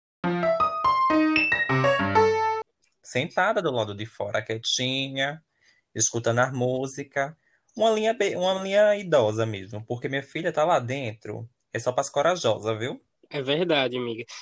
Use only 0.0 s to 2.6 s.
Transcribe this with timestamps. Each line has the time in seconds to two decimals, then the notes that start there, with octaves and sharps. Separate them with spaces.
0.24 F3
0.43 E5
0.60 D#6
0.84 C6
1.10 D#4
1.36 E7
1.52 A#6
1.69 C3
1.84 C#5
1.99 G2
2.15 A4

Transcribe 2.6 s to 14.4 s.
Sentada do lado de fora, quietinha, escutando a música. Uma linha, uma linha idosa mesmo, porque minha filha tá lá dentro. É só para as corajosas, viu? É verdade, amiga.